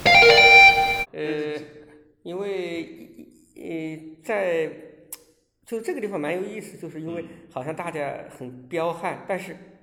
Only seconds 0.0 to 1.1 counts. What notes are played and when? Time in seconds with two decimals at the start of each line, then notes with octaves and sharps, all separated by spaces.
0.07 F5
0.15 G5
0.22 A#4
0.30 D5
0.37 G5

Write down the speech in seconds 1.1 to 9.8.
呃，因为呃，在就这个地方蛮有意思，就是因为好像大家很彪悍，但是